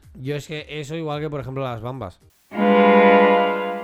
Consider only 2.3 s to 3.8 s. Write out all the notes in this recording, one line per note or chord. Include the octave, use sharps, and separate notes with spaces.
G3 G#3 D4 F4 B4 F5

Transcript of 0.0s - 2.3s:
Yo es que eso igual que, por ejemplo, las bambas.